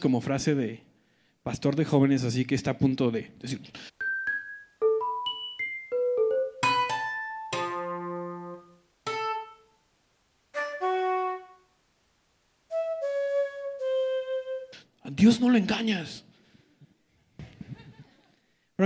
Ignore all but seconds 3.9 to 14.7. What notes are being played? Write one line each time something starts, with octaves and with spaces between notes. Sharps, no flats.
G6
G#6
A4
B5
F#7
C7
B4
A4
C5
B4
A5
F3
A4
D5
F#4
E5
C#5
C5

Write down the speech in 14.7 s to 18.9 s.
a Dios no lo engañas. Pero